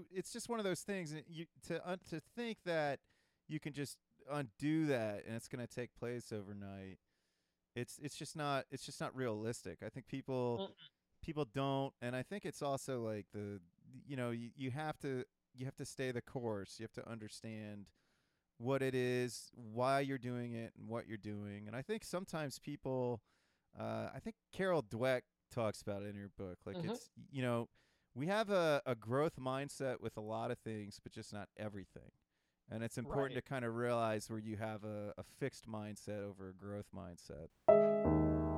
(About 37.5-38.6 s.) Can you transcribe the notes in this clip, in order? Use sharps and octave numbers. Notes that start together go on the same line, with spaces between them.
G#3 E5
D#2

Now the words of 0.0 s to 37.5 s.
It, it's just one of those things. And you to uh, to think that you can just undo that and it's going to take place overnight. It's it's just not it's just not realistic. I think people Mm-mm. people don't, and I think it's also like the you know you, you have to you have to stay the course. You have to understand what it is, why you're doing it, and what you're doing. And I think sometimes people, uh, I think Carol Dweck talks about it in her book. Like mm-hmm. it's you know, we have a, a growth mindset with a lot of things, but just not everything. And it's important right. to kind of realize where you have a, a fixed mindset over a growth mindset.